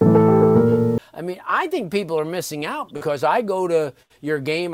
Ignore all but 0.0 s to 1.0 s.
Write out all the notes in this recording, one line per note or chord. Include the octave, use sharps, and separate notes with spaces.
A2 E3 A4
A4
G4
A4
A#2 A#4
A4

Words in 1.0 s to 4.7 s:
I mean, I think people are missing out because I go to your game.